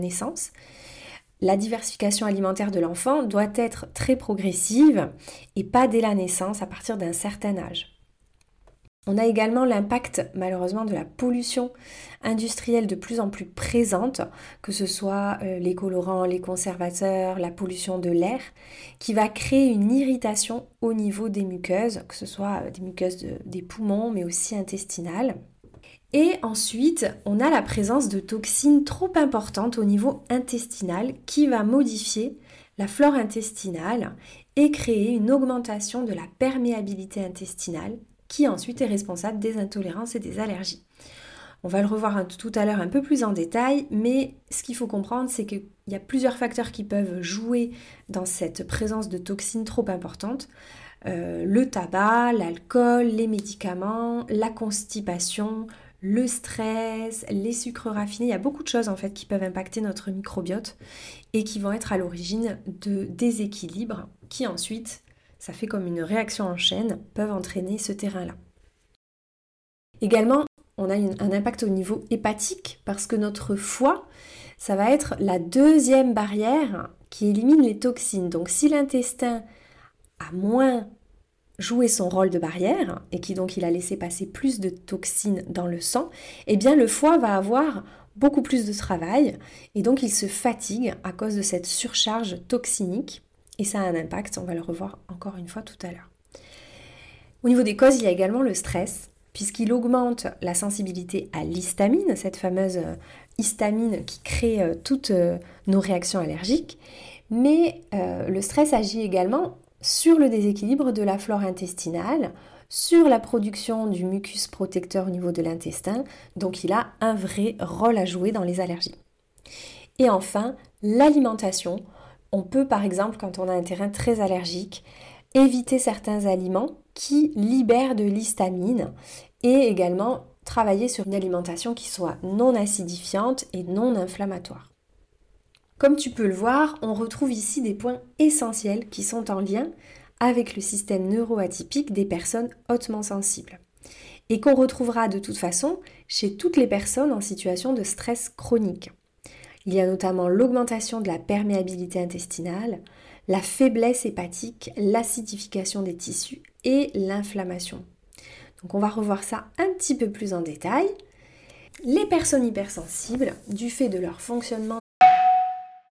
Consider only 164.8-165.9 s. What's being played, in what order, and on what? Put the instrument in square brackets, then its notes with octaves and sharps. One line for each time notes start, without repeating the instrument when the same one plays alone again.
[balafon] F#5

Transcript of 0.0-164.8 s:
naissance. La diversification alimentaire de l'enfant doit être très progressive et pas dès la naissance à partir d'un certain âge. On a également l'impact malheureusement de la pollution industrielle de plus en plus présente, que ce soit euh, les colorants, les conservateurs, la pollution de l'air, qui va créer une irritation au niveau des muqueuses, que ce soit euh, des muqueuses des poumons mais aussi intestinales. Et ensuite, on a la présence de toxines trop importantes au niveau intestinal qui va modifier la flore intestinale et créer une augmentation de la perméabilité intestinale qui ensuite est responsable des intolérances et des allergies. On va le revoir tout à l'heure un peu plus en détail, mais ce qu'il faut comprendre, c'est qu'il y a plusieurs facteurs qui peuvent jouer dans cette présence de toxines trop importantes. Euh, le tabac, l'alcool, les médicaments, la constipation, le stress, les sucres raffinés, il y a beaucoup de choses en fait qui peuvent impacter notre microbiote et qui vont être à l'origine de déséquilibres qui ensuite ça fait comme une réaction en chaîne, peuvent entraîner ce terrain-là. Également, on a un impact au niveau hépatique parce que notre foie, ça va être la deuxième barrière qui élimine les toxines. Donc si l'intestin moins joué son rôle de barrière et qui donc il a laissé passer plus de toxines dans le sang, eh bien le foie va avoir beaucoup plus de travail et donc il se fatigue à cause de cette surcharge toxinique Et ça a un impact, on va le revoir encore une fois tout à l'heure. Au niveau des causes, il y a également le stress, puisqu'il augmente la sensibilité à l'histamine, cette fameuse euh, histamine qui crée euh, toutes euh, nos réactions allergiques. Mais le stress agit également sur le déséquilibre de la flore intestinale, sur la production du mucus protecteur au niveau de l'intestin, donc il a un vrai rôle à jouer dans les allergies. Et enfin, l'alimentation. On peut par exemple, quand on a un terrain très allergique, éviter certains aliments qui libèrent de l'histamine et également travailler sur une alimentation qui soit non acidifiante et non inflammatoire. Comme tu peux le voir, on retrouve ici des points essentiels qui sont en lien avec le système neuroatypique des personnes hautement sensibles et qu'on retrouvera de toute façon chez toutes les personnes en situation de stress chronique. Il y a notamment l'augmentation de la perméabilité intestinale, la faiblesse hépatique, l'acidification des tissus et l'inflammation. Donc on va revoir ça un petit peu plus en détail. Les personnes hypersensibles, du fait de leur fonctionnement